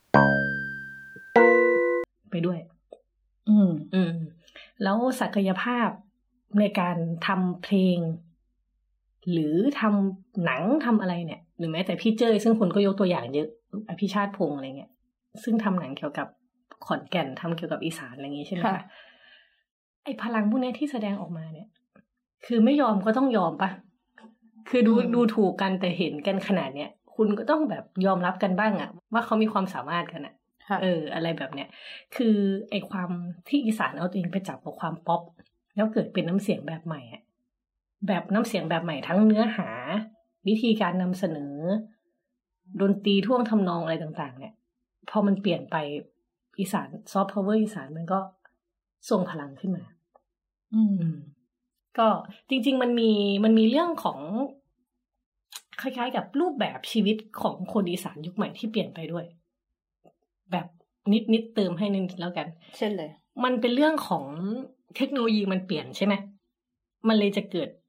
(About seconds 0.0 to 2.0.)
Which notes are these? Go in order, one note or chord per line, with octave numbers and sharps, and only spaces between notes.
C#2 G6
A#3 F4 B4 B6